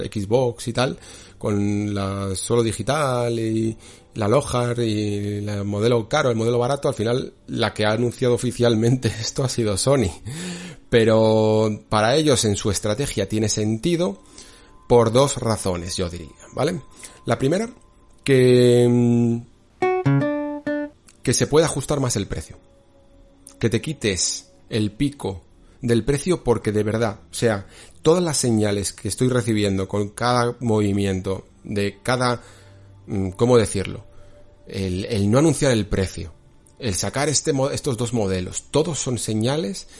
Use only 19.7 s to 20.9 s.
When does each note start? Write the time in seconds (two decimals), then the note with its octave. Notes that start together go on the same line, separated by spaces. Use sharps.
19.82 F#4
20.06 C#3
20.21 D4
20.67 D4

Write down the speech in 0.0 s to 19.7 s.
Xbox y tal, con la solo digital y la Lohar y el modelo caro, el modelo barato, al final la que ha anunciado oficialmente esto ha sido Sony. Pero para ellos en su estrategia tiene sentido por dos razones, yo diría, ¿vale? La primera, que,